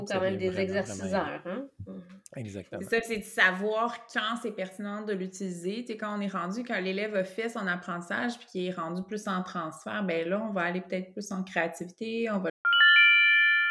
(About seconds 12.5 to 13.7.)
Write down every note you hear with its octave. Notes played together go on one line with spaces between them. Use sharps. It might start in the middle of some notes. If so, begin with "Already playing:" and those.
F6
F#7
A6
G7
D7